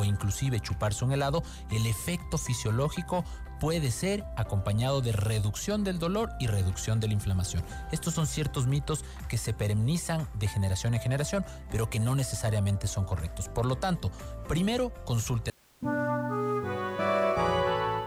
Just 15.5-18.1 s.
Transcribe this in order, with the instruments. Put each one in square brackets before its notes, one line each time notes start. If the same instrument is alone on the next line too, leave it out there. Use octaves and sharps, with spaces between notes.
[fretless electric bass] B2 B3 [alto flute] D4
[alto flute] G#4
[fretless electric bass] G2 [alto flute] F#4 [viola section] B4 C#5
[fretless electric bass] G3 [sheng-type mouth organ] E4 D5 [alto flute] F#4
[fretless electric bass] A#1 F2 E3 [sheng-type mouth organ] G#4 D6 [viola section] B4 C#5 B5
[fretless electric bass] A1 [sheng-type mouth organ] A4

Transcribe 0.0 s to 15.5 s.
inclusive chuparse un helado, el efecto fisiológico puede ser acompañado de reducción del dolor y reducción de la inflamación. Estos son ciertos mitos que se perennizan de generación en generación, pero que no necesariamente son correctos. Por lo tanto, primero consulte